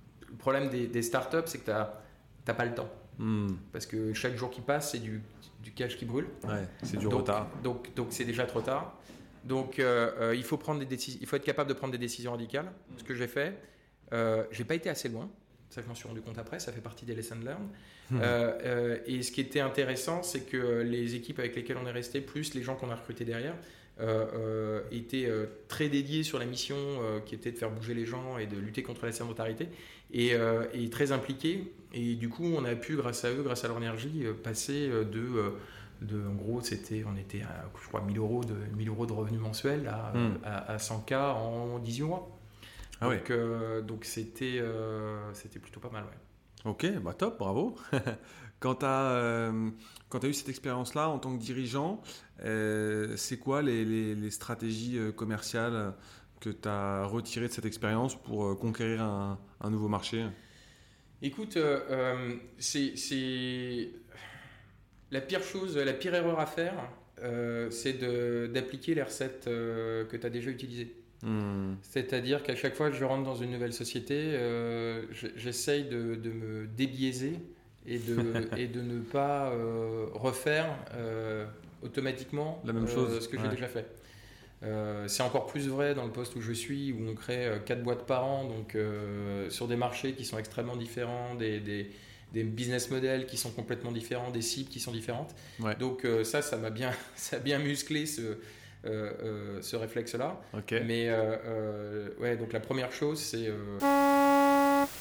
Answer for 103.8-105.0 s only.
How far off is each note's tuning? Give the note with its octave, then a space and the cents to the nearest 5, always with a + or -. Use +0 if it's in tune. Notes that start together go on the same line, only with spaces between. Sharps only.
C#4 +20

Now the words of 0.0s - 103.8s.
problème des, startups, c'est que tu n'as pas le temps. Hmm. Parce que chaque jour qui passe, c'est du, du, cash qui brûle. c'est du retard. Donc donc c'est déjà trop tard. Donc il, faut prendre des décisions, il faut être capable de prendre des décisions radicales, ce que j'ai fait. j'ai pas été assez loin. Ça, je m'en suis rendu compte après, ça fait partie des lessons learned. Hmm. Euh, euh, et ce qui était intéressant, c'est que les équipes avec lesquelles on est resté, plus les gens qu'on a recrutés derrière, euh, étaient très dédiés sur la mission qui était de faire bouger les gens et de lutter contre la sédentarité, et, et, très impliqués. Et du coup, on a pu, grâce à eux, grâce à leur énergie, passer de de, en gros, c'était, on était à, je crois, 1000 euros de, 1000 euros de revenus mensuels à, hmm. à, à 100K en 18 mois. Ah donc, euh, donc c'était, euh, c'était plutôt pas mal, ouais. Ok, bah top, bravo. quand tu as, euh, eu cette expérience-là en tant que dirigeant, c'est quoi les, stratégies commerciales que tu as retirées de cette expérience pour conquérir un, un, nouveau marché? Écoute, c'est la pire chose, la pire erreur à faire, c'est d'appliquer les recettes que tu as déjà utilisées. Hmm. C'est-à-dire qu'à chaque fois que je rentre dans une nouvelle société, euh, j'essaye de, me débiaiser et de, et de ne pas euh, refaire euh, automatiquement La même chose. ce que j'ai déjà fait. c'est encore plus vrai dans le poste où je suis, où on crée quatre boîtes par an, donc sur des marchés qui sont extrêmement différents, des, des, des, business models qui sont complètement différents, des cibles qui sont différentes. Donc ça, ça m'a bien, ça a bien musclé ce, euh, euh, ce réflexe-là. Mais euh, ouais, donc la première chose, c'est